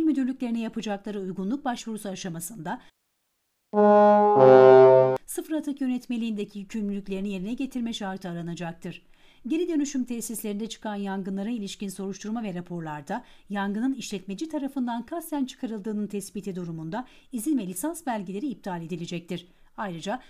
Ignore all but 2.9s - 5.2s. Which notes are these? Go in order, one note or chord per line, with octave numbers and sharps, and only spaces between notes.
G#3
C3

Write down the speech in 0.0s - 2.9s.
müdürlüklerine yapacakları uygunluk başvurusu aşamasında